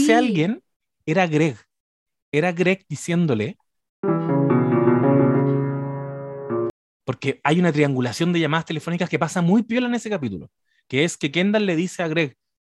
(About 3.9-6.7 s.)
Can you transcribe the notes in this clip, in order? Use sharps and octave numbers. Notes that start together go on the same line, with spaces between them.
G3
E3
C#3
B2
A#2
B2
C#3
B2
C#3
A#2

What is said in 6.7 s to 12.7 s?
porque hay una triangulación de llamadas telefónicas que pasa muy piola en ese capítulo, que es que Kendall le dice a Greg,